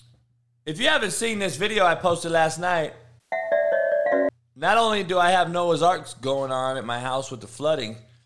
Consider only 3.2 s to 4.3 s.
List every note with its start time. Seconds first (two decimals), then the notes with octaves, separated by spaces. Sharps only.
3.32 E5 F#5
3.52 D5 E5
3.72 C#5 D#5
3.92 D5
4.06 F5
4.11 C#4 F#4 B4 D5 E5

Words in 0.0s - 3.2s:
if you haven't seen this video I posted last night,